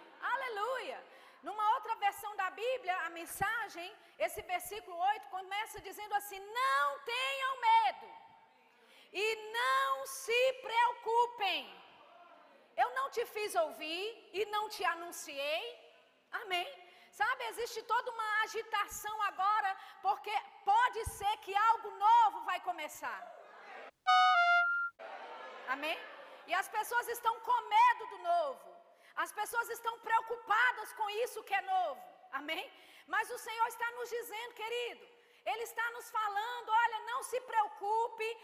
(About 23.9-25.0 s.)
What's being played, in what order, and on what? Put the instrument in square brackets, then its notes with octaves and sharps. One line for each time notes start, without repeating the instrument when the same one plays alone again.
[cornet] F#5 [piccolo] D#6
[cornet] F5 [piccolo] F6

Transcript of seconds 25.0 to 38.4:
Amém? E as pessoas estão com medo do novo. As pessoas estão preocupadas com isso que é novo. Amém? Mas o Senhor está nos dizendo, querido, Ele está nos falando: olha, não se preocupe,